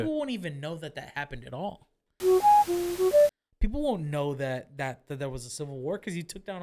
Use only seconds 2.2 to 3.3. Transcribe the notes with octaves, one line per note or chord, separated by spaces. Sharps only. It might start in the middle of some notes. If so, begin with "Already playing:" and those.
F#4
G#5
F4
F#4
D5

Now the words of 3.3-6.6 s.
People won't know that that, that there was a civil war because you took down